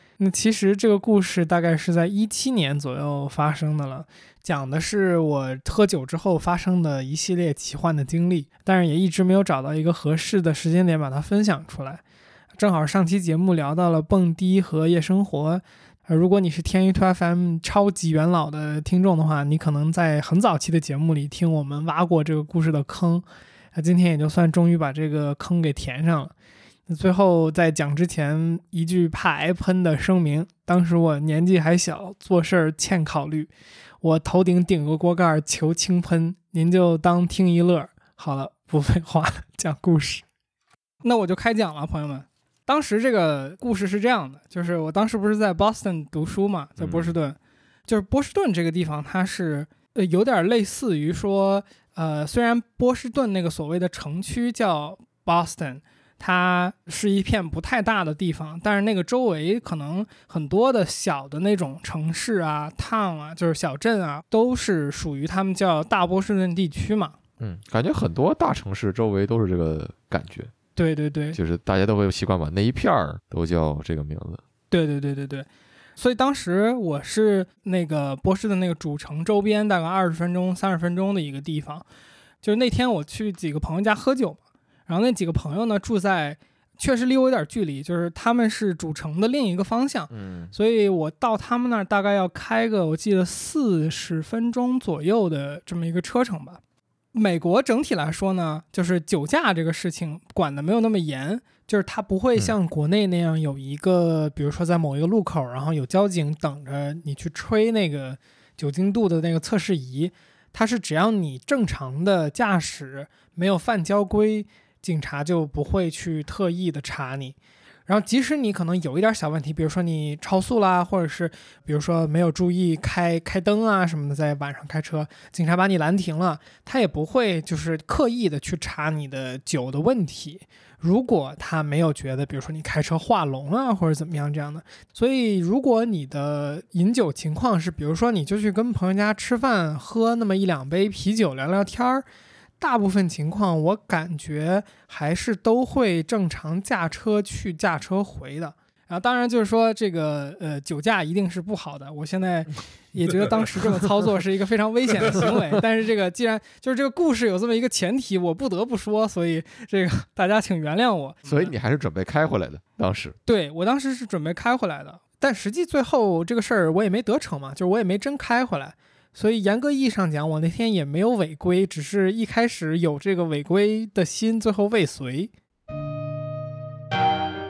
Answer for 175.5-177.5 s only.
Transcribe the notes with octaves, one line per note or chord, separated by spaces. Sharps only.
A#2 D3 D#5
F#2 D#3 F#3 G5
G3